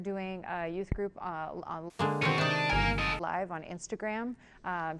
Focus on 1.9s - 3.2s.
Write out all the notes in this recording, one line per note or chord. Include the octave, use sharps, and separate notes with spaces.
D3 G#3 A#3
B2 D#3 C4 C#4 F#4
C3 D4 D#4 C#6 D7
D#7
G1 A#3 A#4 G#5
A4 D#5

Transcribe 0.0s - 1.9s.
doing a youth group uh, on